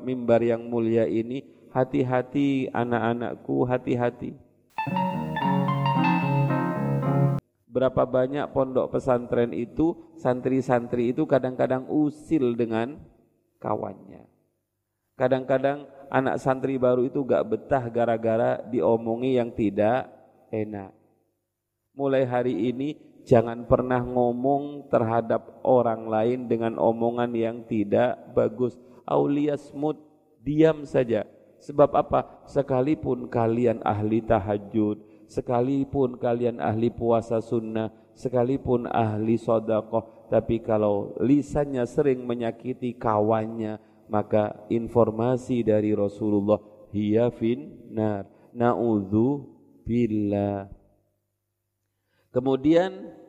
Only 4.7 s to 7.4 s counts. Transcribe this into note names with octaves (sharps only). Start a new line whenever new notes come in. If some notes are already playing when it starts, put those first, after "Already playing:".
A5
C#3
F#3
A#5
D#2
A5
C#3 F#3 A#5
C#3 C6
A#5
F3 C4 D#4
A5
C#3
F3 C4 D#4
C#2
C#3 F3 A3 C4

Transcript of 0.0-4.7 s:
mimbar yang mulia ini, hati-hati anak-anakku, hati-hati.